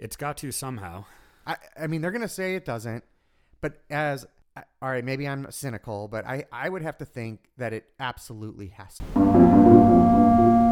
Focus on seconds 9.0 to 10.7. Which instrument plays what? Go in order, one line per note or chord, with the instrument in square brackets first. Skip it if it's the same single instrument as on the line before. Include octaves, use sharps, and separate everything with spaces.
[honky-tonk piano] G2 [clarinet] A#3
[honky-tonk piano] F2
G2
A#2
G2
F2
G2
A#2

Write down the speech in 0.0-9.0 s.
it's got to somehow I I mean they're going to say it doesn't, but as all right, maybe I'm cynical, but I I would have to think that it absolutely has